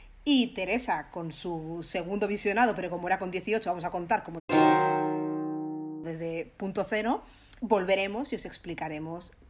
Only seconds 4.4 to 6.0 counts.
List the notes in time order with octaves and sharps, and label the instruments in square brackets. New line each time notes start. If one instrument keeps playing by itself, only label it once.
[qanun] D#3 F#3 F4 C5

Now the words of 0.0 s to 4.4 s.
y Teresa con su segundo visionado, pero como era con 18, vamos a contar como